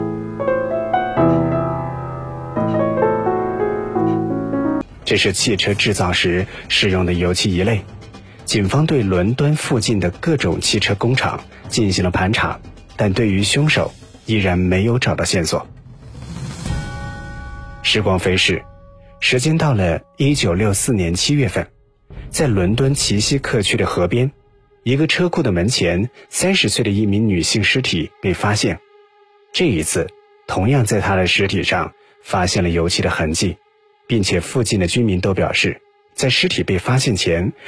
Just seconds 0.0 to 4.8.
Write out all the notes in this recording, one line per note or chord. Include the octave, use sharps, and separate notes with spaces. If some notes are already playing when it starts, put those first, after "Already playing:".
Already playing: A2 E3 G#4
C#5
C5
E5
F#5
E2 C3 E3 E5
E5
A2 E3 D#5
D#5
C#5
C5
A4
F#4
G#4
A2 E3 F#4
C#4
C#4
D#4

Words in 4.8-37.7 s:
这是汽车制造时使用的油漆一类。警方对伦敦附近的各种汽车工厂进行了盘查，但对于凶手依然没有找到线索。时光飞逝，时间到了一九六四年七月份，在伦敦奇西克区的河边，一个车库的门前，三十岁的一名女性尸体被发现。这一次，同样在她的尸体上发现了油漆的痕迹，并且附近的居民都表示，在尸体被发现前，